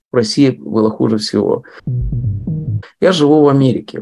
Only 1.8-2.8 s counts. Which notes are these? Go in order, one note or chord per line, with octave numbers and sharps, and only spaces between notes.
B2
G1
A#2
G2
D#3
G#2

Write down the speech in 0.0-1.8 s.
в России было хуже всего.